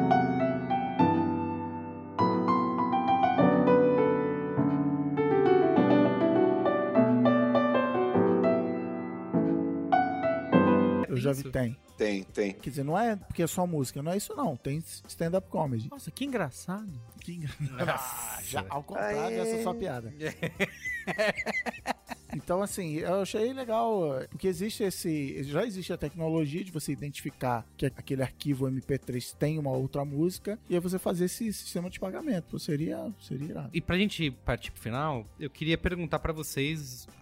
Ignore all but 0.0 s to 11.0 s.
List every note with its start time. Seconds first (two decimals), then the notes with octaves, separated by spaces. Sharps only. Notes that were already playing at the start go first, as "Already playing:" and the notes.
Already playing: E2 C3 F#3 A3 F#5
0.11 F#5
0.40 E5
0.70 G5
0.99 G2 E3 B3 A5
2.19 A2 F#3 B3 B5
2.48 C6
2.78 B5
2.93 G5
3.08 G5
3.23 F#5
3.37 F#2 D3 F#3 B3 D5
3.67 B4
3.98 A4
4.57 F#2 D3 A3
5.17 A4
5.31 G4
5.46 F#4
5.62 E4
5.76 B2 G3 B3 D4
5.90 D4
6.05 D4
6.21 E4
6.35 F#4
6.65 D5
6.95 B2 A3 E5
7.25 D5
7.55 D5
7.74 C5
7.94 F#4
8.13 A2 F#3 B3 G4
8.44 E5
9.33 F#2 E3 A3
9.92 F#5
10.23 E5
10.52 G2 E3 G3 B3 C5
10.67 B4